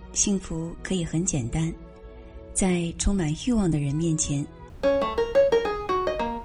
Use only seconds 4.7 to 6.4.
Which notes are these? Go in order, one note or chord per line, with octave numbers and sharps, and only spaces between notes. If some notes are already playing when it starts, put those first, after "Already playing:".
C#4
A3
A#4
C#5
A#4
G#4
F#4
D#5
A#3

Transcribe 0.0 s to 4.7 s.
幸福可以很简单；在充满欲望的人面前，